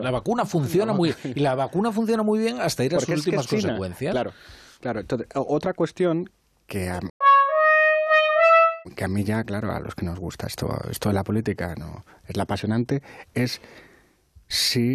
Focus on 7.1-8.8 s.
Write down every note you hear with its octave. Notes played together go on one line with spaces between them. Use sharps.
C#5
D#5
D#5
E5